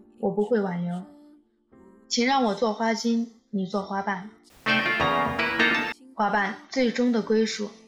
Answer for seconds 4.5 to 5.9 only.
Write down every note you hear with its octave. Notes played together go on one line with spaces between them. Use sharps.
A3 D#4 C5 D5 E5 G5
F4
E2 C#3 A#3 A#5
A#3 E4 B4
A#3 D#4 F4 A4 A#5
A5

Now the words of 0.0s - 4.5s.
我不会挽留。请让我做花茎，你做花瓣。